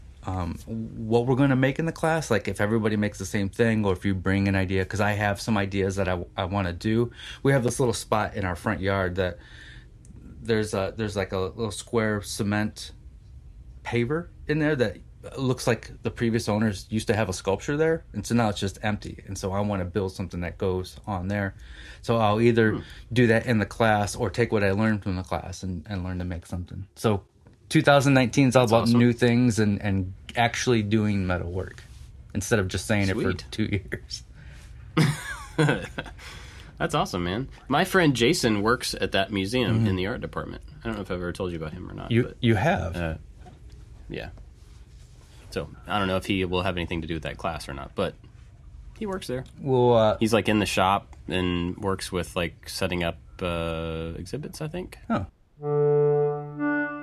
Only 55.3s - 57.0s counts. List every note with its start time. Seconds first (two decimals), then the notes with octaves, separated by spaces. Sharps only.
55.59 D3
56.55 D4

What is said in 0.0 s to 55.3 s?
um, what we're going to make in the class. Like if everybody makes the same thing, or if you bring an idea, because I have some ideas that I, I want to do. We have this little spot in our front yard that there's a there's like a little square cement paver in there that looks like the previous owners used to have a sculpture there and so now it's just empty and so i want to build something that goes on there so i'll either Hmm. do that in the class or take what i learned from the class and, and learn to make something so 2019 is all about awesome. new things and, and actually doing metal work instead of just saying it for two years That's awesome, man. My friend Jason works at that museum in the art department. I don't know if I've ever told you about him or not. you but, you have uh, yeah. So I don't know if he will have anything to do with that class or not, but he works there. well uh, He's like in the shop and works with like setting up uh, exhibits. I think. Oh.